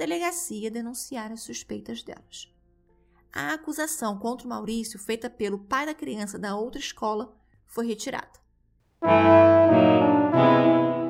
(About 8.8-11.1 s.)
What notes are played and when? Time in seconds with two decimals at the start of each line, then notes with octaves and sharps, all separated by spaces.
9.03 G2 E3 A3 E4
9.68 A#2 F#3 A#3 D#4
10.01 D4
10.32 C3 E3 G#3 B3 E4
10.65 E4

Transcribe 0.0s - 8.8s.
delegacia denunciar as suspeitas delas. A acusação contra o Maurício, feita pelo pai da criança da outra escola, foi retirada.